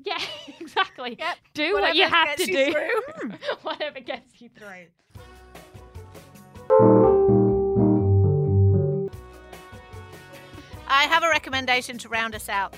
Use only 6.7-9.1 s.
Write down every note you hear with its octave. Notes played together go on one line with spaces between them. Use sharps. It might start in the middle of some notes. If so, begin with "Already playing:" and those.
Already playing: A4 C5
A#2 G3 A#3 D#4
F#4
C2 G4
A#2 G3 A#3 D#4
C2
A#2 G3 A#3 D#4
G2
D3 F#3
G2
D3 F#3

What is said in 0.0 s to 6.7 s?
Yeah, exactly. Yep. Do what you Whatever have to you do. Mm. Whatever gets you through.